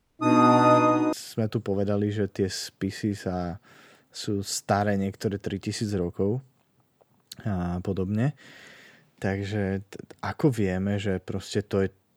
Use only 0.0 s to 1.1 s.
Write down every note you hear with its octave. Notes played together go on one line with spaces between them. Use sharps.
B2 D4 D#4 D#6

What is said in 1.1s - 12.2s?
sme tu povedali, že tie spisy sa, sú staré niektoré 3000 rokov a podobne. Takže t- ako vieme, že proste to je